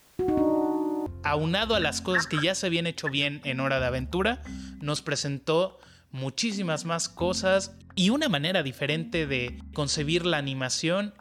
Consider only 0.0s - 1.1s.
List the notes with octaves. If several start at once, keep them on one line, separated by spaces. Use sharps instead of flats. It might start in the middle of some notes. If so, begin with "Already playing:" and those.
F#4
D#4
D4